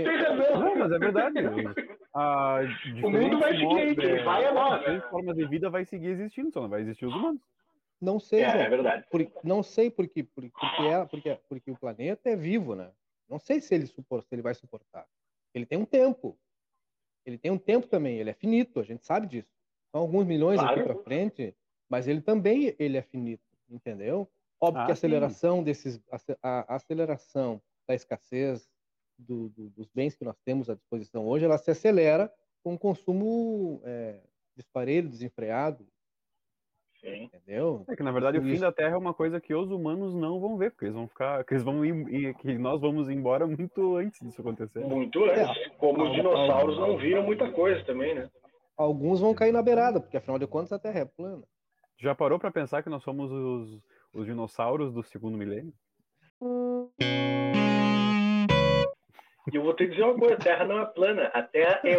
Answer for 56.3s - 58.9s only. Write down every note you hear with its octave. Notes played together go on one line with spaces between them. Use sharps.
B3
B2 C#4
G#3
C#2 E3 B4 C#5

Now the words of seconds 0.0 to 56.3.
Não, mas é verdade. A o mundo vai seguir, quem vai é nós. Né? forma de vida vai seguir existindo, só não vai existir os humanos. Não sei, é, é verdade. Por, não sei porque, porque, é, porque, porque o planeta é vivo, né? Não sei se ele, supor, se ele vai suportar. Ele tem um tempo. Ele tem um tempo também, ele é finito, a gente sabe disso. São alguns milhões claro. aqui para frente, mas ele também ele é finito, entendeu? Óbvio ah, que a aceleração sim. desses a, a aceleração da escassez do, do, dos bens que nós temos à disposição hoje, ela se acelera com o consumo é, disparelho, desenfreado. Sim. Entendeu? É que na verdade o fim da Terra é uma coisa que os humanos não vão ver, porque eles vão ficar, que eles vão ir, que nós vamos embora muito antes disso acontecer. Muito antes. É, Como os dinossauros não viram muita coisa também, né? Alguns vão cair na beirada, porque afinal de contas a Terra é plana. Já parou para pensar que nós somos os, os dinossauros do segundo milênio?